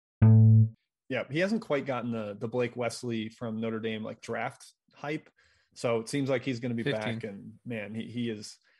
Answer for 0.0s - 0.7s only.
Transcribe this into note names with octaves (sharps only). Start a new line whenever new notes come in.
A2